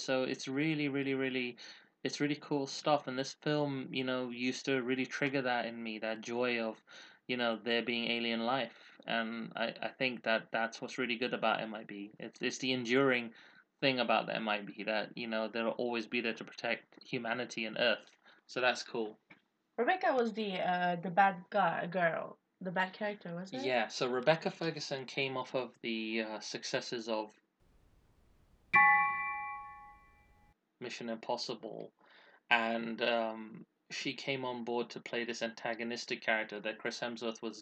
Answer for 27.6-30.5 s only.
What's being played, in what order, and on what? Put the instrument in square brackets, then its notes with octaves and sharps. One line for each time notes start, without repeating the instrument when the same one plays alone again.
[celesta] G#5 C#6 A6 B6 D7